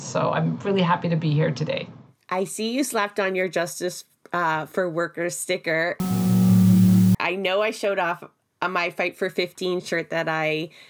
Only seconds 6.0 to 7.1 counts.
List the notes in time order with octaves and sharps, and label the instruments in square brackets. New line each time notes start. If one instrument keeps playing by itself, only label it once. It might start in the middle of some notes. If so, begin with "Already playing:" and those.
Already playing: [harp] F#3 C4
A#2
A#2
A2
A2
A2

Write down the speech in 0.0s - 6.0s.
So, I'm really happy to be here today. I see you slapped on your Justice uh, for Workers sticker.